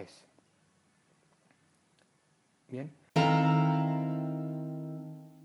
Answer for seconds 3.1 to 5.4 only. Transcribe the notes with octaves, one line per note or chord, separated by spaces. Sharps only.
D#3 C4 E4 A4 F5 A#5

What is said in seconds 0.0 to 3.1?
es. Bien,